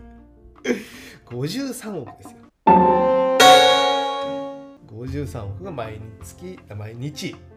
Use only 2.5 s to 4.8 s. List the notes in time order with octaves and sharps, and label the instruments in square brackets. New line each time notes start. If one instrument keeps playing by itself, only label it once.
[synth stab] D#2 F#3 [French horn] C4 [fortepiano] A5
[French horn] C#4 [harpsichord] A#4 C#5 [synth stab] C5 F#5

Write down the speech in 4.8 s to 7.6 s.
53億が毎日、毎日